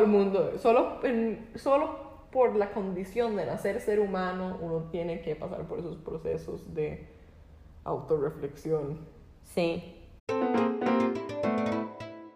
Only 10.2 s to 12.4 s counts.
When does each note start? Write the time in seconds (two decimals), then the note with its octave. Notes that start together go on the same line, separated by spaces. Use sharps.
10.29 C4 A4
10.41 B3
10.54 A#3 C4 G#4
10.81 B3
10.86 A#3 C4 G4
11.00 F4
11.15 E4
11.29 D4
11.43 A3 B3 C4
11.58 C4
11.66 D#4
11.72 E4
12.00 E4